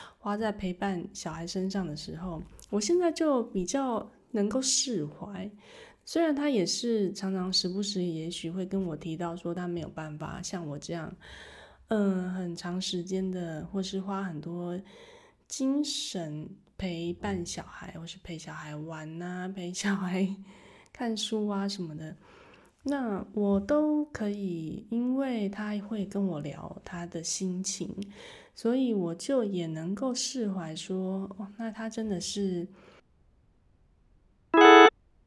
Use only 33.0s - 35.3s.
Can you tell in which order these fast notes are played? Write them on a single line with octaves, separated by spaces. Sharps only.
E4 G#4 F#5 A4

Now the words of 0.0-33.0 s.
花在陪伴小孩身上的时候，我现在就比较能够释怀。虽然他也是常常时不时，也许会跟我提到说他没有办法像我这样，嗯，很长时间的，或是花很多精神陪伴小孩，或是陪小孩玩呐，陪小孩看书啊什么的，那我都可以，因为他会跟我聊他的心情，所以我就也能够释怀说，哦，那他真的是，